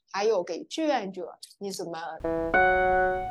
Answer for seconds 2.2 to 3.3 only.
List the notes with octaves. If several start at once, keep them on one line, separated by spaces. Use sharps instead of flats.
E3
F#3 F#5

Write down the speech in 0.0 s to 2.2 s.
还有给志愿者，你怎么